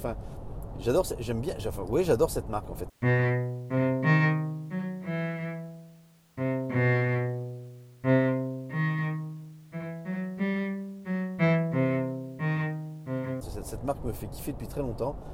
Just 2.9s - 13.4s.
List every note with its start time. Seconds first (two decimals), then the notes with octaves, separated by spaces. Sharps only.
3.03 B2
3.71 C3
4.04 D#3
4.70 F#3
5.03 E3
6.37 C3
6.71 B2
8.05 C3
8.71 D#3
9.72 E3
10.05 F#3
10.38 G3
11.06 F#3
11.39 E3
11.72 C3
12.39 D#3
13.06 C3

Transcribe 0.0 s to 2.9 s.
Enfin, j'adore, j'aime bien. Oui, j'adore cette marque en fait.